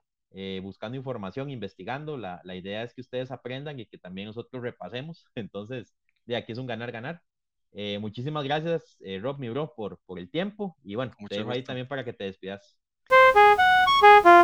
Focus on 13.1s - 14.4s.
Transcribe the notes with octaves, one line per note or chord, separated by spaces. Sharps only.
C5
G#4
F#5
C#6
G#4
F4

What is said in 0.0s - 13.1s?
eh, buscando información, investigando. La, la, idea es que ustedes aprendan y que también nosotros repasemos. Entonces, de aquí es un ganar-ganar. Eh, muchísimas gracias, Rob, mi bro, por, por el tiempo. Y bueno, te dejo ahí también para que te despidas.